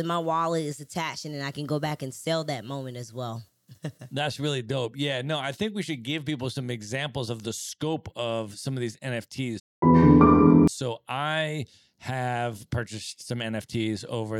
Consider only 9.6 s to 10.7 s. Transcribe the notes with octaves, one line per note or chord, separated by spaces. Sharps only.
E2 B5
D3
G#3 D6
E2